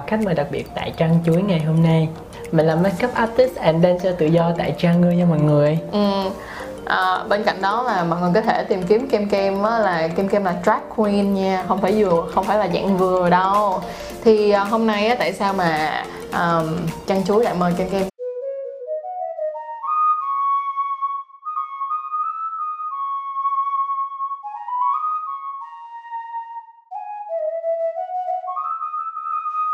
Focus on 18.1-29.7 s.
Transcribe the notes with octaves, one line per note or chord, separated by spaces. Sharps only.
B4
C#5
B4
D#5
F#5
E5
D#5
A#5
C#6
D#6
C#6
D#6
C#6
D#6
D#6
E6
D#6
C#6
G#5
A#5
B5
C#6
D#6
C#6
A#5
F#5
G#5
E5
D#5
E5
E5
E5
F#5
F#5
E5
F#5
C#6
D#6
E6
D#6
E6
D#6
E6
D#6
D#6